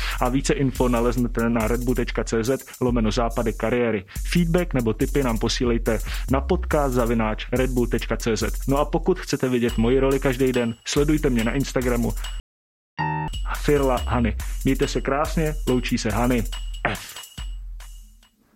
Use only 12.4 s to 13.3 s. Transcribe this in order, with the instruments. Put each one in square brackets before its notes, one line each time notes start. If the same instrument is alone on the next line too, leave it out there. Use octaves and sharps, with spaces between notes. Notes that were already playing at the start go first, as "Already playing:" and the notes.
[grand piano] D#2 A5 [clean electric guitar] A#5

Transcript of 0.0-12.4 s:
a více info naleznete na redbu.cz lomeno západy kariéry. Feedback nebo tipy nám posílejte na podcast zavináč redbull.cz. No a pokud chcete vidět moji roli každý den, sledujte mě na Instagramu